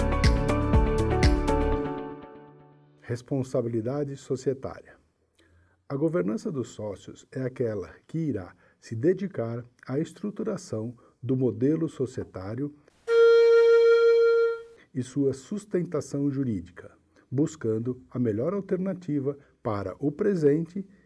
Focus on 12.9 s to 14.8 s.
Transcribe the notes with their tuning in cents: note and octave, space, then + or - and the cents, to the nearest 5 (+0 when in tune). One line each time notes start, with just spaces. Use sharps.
A#4 -10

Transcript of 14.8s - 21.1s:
e sua sustentação jurídica, buscando a melhor alternativa para o presente